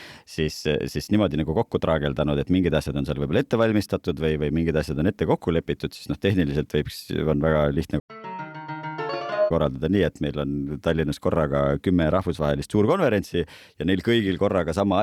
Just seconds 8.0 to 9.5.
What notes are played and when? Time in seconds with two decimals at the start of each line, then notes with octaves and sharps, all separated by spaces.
8.10 A3
8.24 F#3
8.39 D#3
8.54 D#3
8.68 D#3
8.83 D#3
8.98 F4 A4
9.09 F4 C#5
9.21 D5
9.29 G#3 D#5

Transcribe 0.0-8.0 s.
siis, siis niimoodi nagu kokku traageldanud, et mingid asjad on seal võib-olla ette valmistatud või, või mingid asjad on ette kokku lepitud, siis noh, tehniliselt tehniliselt võiks, on väga lihtne